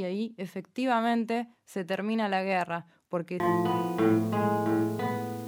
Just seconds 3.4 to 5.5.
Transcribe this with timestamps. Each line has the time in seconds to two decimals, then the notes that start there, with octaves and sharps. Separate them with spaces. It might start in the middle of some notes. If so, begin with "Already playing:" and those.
Already playing: A2 F3
3.65 B3
3.98 A2
4.32 G#3
4.66 A2
4.99 B3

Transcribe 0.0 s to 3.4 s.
ahí efectivamente se termina la guerra, porque